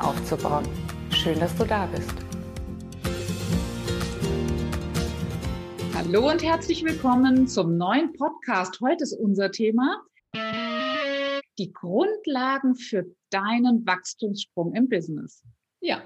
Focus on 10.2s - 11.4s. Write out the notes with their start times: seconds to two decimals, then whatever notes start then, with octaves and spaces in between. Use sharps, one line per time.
10.35 A3 E5
10.53 A3
10.57 A#3
10.69 D#5
10.80 C4
10.94 D4
11.02 C#4 C#5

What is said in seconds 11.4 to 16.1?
die Grundlagen für deinen Wachstumssprung im Business. Ja,